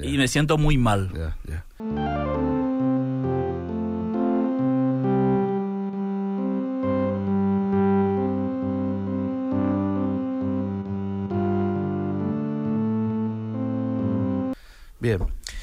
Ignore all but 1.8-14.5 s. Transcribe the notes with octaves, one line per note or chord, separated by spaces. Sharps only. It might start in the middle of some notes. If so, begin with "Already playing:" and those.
Already playing: A3
D2
G5
F5
D5
C5
C4 A4
C3
F2 G4
A3
C4 F4
C3
G3 G4
G3
G3
C4
G2 C5
G3
G2 G4
C4
G2
C4
G2 D4
C4
G2
G2
G2 F4
D3
A3
A2
A2
C4
G2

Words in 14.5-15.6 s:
Bien.